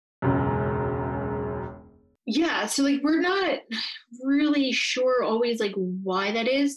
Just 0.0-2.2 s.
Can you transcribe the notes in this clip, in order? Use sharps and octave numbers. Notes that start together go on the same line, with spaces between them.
E1 C#2 F#2